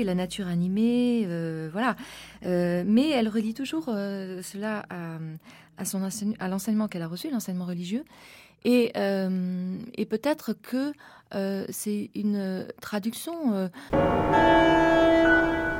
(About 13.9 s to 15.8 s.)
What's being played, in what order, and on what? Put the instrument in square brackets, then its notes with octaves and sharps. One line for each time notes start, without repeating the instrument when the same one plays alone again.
[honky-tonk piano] G1 D#2 C#5
[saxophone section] E4 [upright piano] A5
[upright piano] F#6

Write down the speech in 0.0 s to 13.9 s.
la nature animée, euh, voilà. Euh, mais elle relie toujours euh, cela à, à son à l'enseignement qu'elle a reçu, l'enseignement religieux. Et, euh, et peut-être que euh, c'est une traduction, euh,